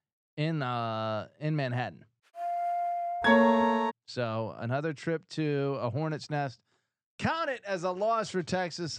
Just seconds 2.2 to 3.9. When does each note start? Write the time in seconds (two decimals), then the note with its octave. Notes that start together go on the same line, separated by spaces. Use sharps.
2.35 F5
3.24 A3 A#3 C#5 A#5 G#6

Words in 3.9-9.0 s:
So another trip to a hornet's nest. Count it as a loss for Texas.